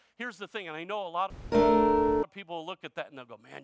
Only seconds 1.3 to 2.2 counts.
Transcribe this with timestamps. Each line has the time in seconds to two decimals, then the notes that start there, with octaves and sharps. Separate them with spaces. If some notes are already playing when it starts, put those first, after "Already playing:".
1.52 A3 D4 A#4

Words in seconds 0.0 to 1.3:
here's the thing, and I know a lot